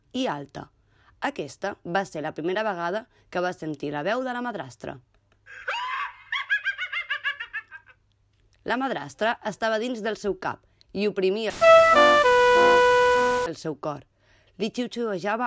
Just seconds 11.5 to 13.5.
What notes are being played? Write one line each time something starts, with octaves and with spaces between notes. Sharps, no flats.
E5
B3 D4 F4 D5
B4
G#3 C4 F4
B3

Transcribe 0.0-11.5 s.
i alta. Aquesta va ser la primera vegada que va sentir la veu de la madrastra. La madrastra estava dins del seu cap i oprimia